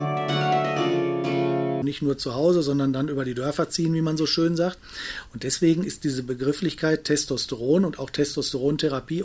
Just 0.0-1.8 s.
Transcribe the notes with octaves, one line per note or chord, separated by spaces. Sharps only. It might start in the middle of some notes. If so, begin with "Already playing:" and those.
Already playing: D3 F#3 A3 D5
E5
D3 F#3 A3 F#5
F5
E5
D#5
C#3 F3 A3 D5
C#3 F3 A3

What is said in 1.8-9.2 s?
nicht nur zu Hause, sondern dann über die Dörfer ziehen, wie man so schön sagt. Und deswegen ist diese Begrifflichkeit Testosteron und auch Testosterontherapie